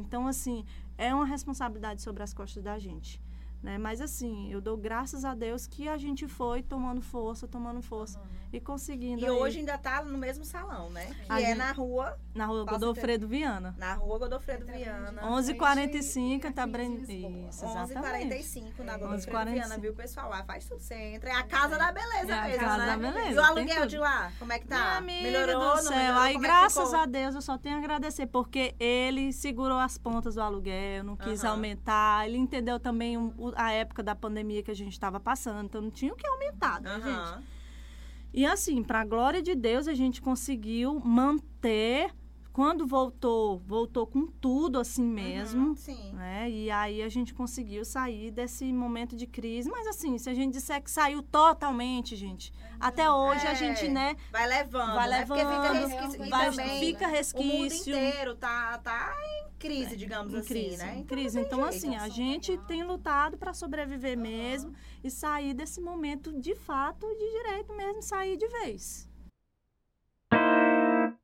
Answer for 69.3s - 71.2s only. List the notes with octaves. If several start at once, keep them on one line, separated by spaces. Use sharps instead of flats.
A#3 D#4 E4 C5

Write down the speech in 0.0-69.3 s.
Então, assim, é uma responsabilidade sobre as costas da gente. Né? Mas, assim, eu dou graças a Deus que a gente foi tomando força, tomando força e conseguindo. E aí, hoje ainda tá no mesmo salão, né? Que A é gente- na rua, na rua Godofredo Viana. na rua Godofredo Viana. 11h45 tá. Isso, exatamente. 11h45 na Godofredo 11h45. Viana, viu, pessoal? Lá faz tudo. Você entra. É a casa da beleza É a mesmo, casa né? da beleza, E o aluguel tudo. de lá? Como é que tá? Minha amiga Melhorou? do não céu. melhorou? Aí, Como é graças a Deus, eu só tenho a agradecer, porque ele segurou as pontas do aluguel, não quis Aham. aumentar. Ele entendeu também o- o- a época da pandemia que a gente estava passando, então não tinha o que aumentar, né, gente? Aham. E assim, para a glória de Deus, a gente conseguiu manter. Quando voltou, voltou com tudo assim mesmo. Uhum, Sim. Né? E aí a gente conseguiu sair desse momento de crise. Mas assim, se a gente disser que saiu totalmente, gente, até hoje a É. gente, né, Vai levando, vai né? levando, Porque fica resquício. Vai, também fica o mundo resquício. inteiro tá, tá em crise, digamos Em assim, crise, né? em Então crise. Então, jeito. assim, a gente tem lutado para sobreviver mesmo e sair desse momento de fato, de direito mesmo, sair de vez.